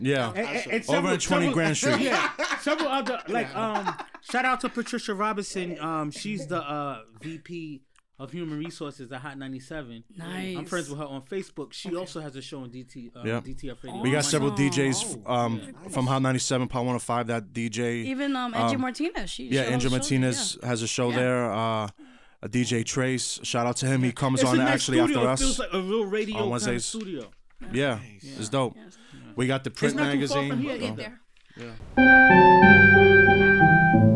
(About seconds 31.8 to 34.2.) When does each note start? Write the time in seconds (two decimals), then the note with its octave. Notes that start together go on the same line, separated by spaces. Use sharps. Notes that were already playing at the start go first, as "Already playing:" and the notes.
31.97 C4 G5
32.30 F#3 A5
32.62 G2 G5
32.95 G4 G5
33.28 G3 G5
33.61 E3 G5
33.93 A2